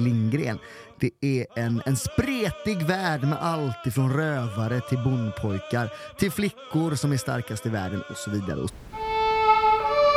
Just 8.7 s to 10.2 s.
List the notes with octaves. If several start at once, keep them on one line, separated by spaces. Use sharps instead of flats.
A4
D5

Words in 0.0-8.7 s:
Lindgren. Det är en, en spretig värld med allt ifrån rövare till bondpojkar till flickor som är starkast i världen och så vidare och